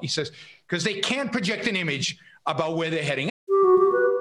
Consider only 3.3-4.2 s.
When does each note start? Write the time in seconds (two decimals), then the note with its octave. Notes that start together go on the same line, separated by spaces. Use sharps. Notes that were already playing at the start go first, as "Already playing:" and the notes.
3.49 G4
3.64 F#4
3.78 G4
3.92 B4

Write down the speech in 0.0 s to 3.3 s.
He says because they can't project an image about where they're heading.